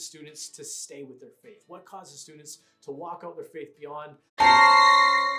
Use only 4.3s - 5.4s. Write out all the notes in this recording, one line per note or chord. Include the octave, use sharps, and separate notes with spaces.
C#4 C5 A5 A#5 A#6 C7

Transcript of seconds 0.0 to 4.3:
students to stay with their faith, what causes students to walk out their faith beyond